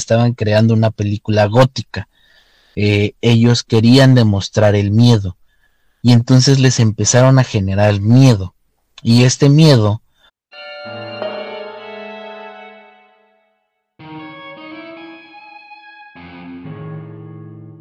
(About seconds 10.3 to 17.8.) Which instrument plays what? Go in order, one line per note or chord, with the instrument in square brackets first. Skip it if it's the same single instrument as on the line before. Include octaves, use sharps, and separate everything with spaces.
[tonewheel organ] D5 F#5 [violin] F6
[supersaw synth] A2 G#3 A#3
[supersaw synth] G#3 A4 G#6 [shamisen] D#5
[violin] E5 [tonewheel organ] F#5
[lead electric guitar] D#3
C#5
D#4
E4
G#5
F2
[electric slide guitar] A2 D#3 G#4 C#5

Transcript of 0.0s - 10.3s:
estaban creando una película gótica. Eh, ellos querían demostrar el miedo y entonces les empezaron a generar miedo. Y este miedo